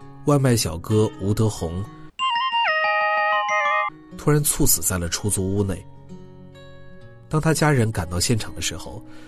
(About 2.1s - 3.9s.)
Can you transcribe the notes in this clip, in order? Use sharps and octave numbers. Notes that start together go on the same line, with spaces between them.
C6 F7
A#5
A#6
C6
A#5 F7
D#5 A#6
G#5
G#5
G#5
C6
D#5 C7
D5
D6
D#5